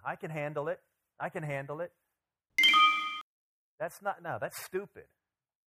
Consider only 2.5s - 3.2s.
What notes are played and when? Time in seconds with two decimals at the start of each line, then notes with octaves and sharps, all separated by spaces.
2.58 C7
2.63 G7
2.68 D7
2.74 D#6